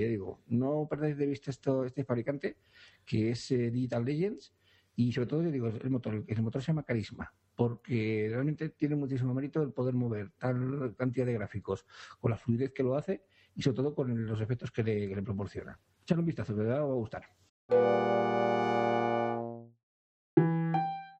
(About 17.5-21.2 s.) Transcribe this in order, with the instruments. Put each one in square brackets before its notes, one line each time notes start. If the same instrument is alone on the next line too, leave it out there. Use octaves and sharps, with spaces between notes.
[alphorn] A#2 [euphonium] G3 [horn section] G#4 D5 F#5 [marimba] B4
[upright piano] E3
G5